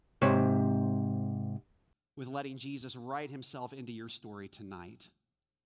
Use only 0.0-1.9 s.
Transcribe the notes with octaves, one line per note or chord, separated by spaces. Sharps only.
G#2 C3 C5 C#5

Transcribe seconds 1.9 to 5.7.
with letting Jesus write himself into your story tonight.